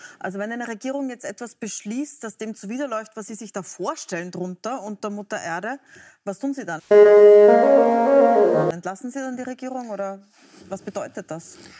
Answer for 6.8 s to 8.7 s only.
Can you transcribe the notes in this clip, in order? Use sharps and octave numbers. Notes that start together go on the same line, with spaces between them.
G#3
G#3
A#3
C#4
A#3
C#4
A#3
G#3
F3
D#3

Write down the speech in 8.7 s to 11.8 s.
Entlassen Sie dann die Regierung oder was bedeutet das?